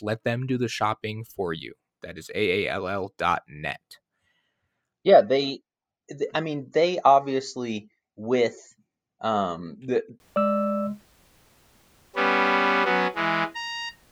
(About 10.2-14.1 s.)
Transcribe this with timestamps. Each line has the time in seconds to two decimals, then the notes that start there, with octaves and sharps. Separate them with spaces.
10.36 G#3 D5 E6
12.16 G3 B3 C#4
12.85 F#3 B3 C#4
13.15 E3 G#3
13.55 A#5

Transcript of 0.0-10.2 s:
Let them do the shopping for you. That is AALL.net. Yeah, they. I mean, they obviously with um the